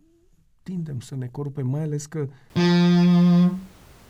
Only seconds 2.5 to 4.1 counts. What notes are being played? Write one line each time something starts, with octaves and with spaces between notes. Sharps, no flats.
F3